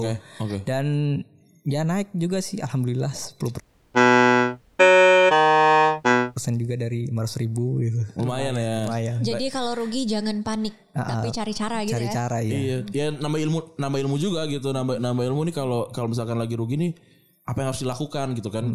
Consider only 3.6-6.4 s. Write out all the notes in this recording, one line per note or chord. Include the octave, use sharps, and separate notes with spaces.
B2
F#3
D#3
B2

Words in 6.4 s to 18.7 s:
juga dari 500 ribu gitu. Lumayan ya. Lumayan. Jadi kalau rugi jangan panik, tapi cari cara gitu Cari ya. cara ya. Iya, ya nambah ilmu, nambah ilmu juga gitu, nambah nambah ilmu nih kalau kalau misalkan lagi rugi nih apa yang harus dilakukan gitu kan.